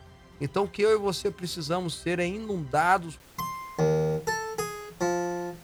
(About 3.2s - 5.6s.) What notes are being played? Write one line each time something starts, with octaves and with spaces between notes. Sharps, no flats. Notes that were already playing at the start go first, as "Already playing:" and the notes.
C6
D#2
A4
G#4
F3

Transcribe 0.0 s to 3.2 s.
Então, o que eu e você precisamos ser é inundados